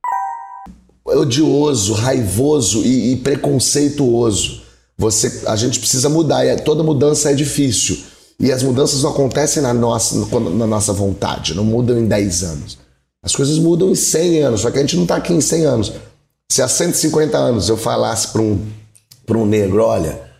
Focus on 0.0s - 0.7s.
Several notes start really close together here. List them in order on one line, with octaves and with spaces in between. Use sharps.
B5 A#5 G5